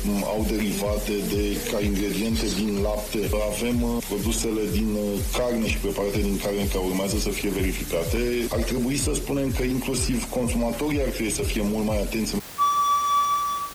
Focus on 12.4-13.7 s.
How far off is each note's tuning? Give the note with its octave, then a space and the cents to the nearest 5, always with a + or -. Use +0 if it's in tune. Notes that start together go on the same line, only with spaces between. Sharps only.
D6 -30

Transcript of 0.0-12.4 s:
au derivate de ca ingrediente din lapte. Avem uh, produsele din uh, carne și preparate din carne care urmează să fie verificate verificate. Ar trebui să spunem că inclusiv consumatorii ar trebui să fie mult mai atenți în